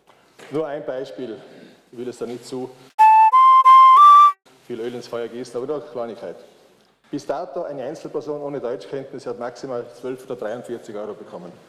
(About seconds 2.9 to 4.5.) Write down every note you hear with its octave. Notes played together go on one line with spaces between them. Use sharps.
A5
C6
C6
D6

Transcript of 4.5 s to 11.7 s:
viel Öl ins Feuer gießen, aber nur eine Kleinigkeit. Bis dato eine Einzelperson ohne Deutschkenntnis hat maximal 12 oder 43 Euro bekommen.